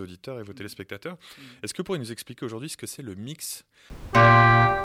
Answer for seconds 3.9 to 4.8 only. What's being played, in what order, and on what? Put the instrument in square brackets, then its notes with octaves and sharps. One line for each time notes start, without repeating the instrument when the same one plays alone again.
[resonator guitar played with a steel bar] A#2 [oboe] G4